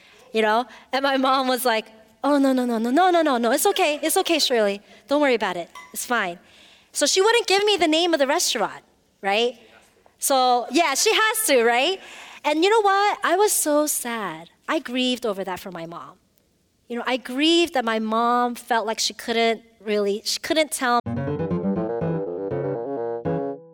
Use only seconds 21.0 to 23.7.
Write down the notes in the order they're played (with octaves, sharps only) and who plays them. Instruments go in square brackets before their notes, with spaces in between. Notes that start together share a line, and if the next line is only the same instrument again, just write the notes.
[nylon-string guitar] A#2
C#3
D3
[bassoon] G2 [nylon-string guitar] E3
[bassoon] F2 [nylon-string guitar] F3
[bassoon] G2 [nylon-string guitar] G3
[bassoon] A2 [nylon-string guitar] F3
[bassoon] A#2
[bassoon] A2 [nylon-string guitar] E3
[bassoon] F2
G2
F2
G2
[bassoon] F2 [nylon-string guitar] C#3
[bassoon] G2
A#2
C#3
A#2
[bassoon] C#3 [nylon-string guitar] E3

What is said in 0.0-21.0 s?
you know? And my mom was like, oh, no, no, no, no, no, no, no, no. It's okay. It's okay, Shirley. Don't worry about it. It's fine. So she wouldn't give me the name of the restaurant, right? So, yeah, she has to, right? And you know what? I was so sad. I grieved over that for my mom. You know, I grieved that my mom felt like she couldn't really, she couldn't tell